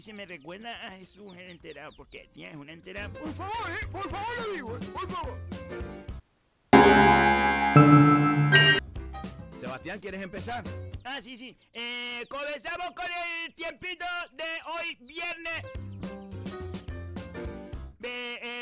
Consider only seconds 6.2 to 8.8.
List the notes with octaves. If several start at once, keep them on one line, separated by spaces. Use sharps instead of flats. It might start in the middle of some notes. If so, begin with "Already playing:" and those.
C#2 G#5
D3 E6
G6 A#6 F7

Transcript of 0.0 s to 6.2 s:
se me recuerda a Jesús el enterado, porque tienes una enterada. Por favor, eh. Por favor, lo digo, eh. Por favor.